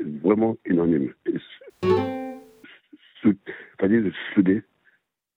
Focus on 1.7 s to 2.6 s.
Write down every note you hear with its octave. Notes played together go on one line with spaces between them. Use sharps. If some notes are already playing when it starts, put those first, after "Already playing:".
F#3
A4
C4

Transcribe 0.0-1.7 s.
vraiment unanime,